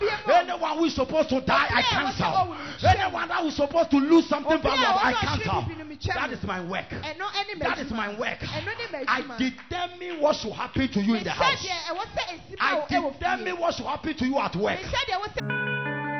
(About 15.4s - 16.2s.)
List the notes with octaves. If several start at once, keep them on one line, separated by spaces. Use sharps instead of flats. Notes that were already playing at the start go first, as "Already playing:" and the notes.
Already playing: C#3 G#3 C#4
B4
B4
D4
D4